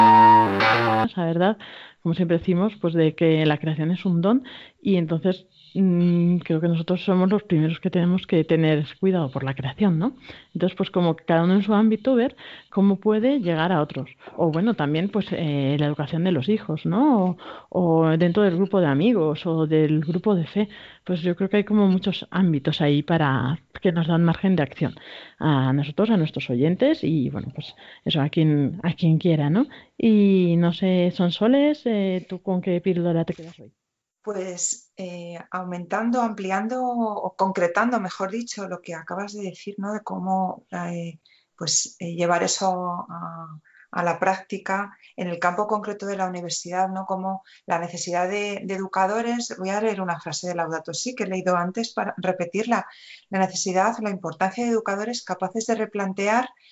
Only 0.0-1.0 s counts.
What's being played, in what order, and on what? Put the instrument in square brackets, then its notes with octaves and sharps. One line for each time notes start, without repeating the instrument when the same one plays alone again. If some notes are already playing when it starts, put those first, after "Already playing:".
Already playing: [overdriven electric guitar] A2 [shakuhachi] A#5
[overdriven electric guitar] G2
A2
A#2
A2